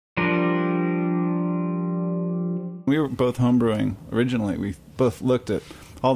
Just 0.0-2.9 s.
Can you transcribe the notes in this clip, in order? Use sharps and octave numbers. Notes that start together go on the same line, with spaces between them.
F3 G3 D4 A#4